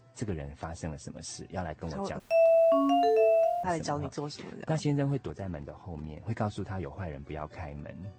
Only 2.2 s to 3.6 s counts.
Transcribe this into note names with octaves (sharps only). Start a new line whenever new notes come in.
E5
E5
C#4
F5
A4
E5
F5